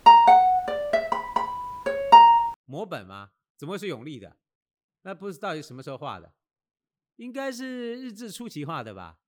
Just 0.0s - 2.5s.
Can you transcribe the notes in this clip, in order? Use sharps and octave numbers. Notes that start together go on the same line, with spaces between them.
A#5
F#5
D5
E5
B5
B5
C#5
A#5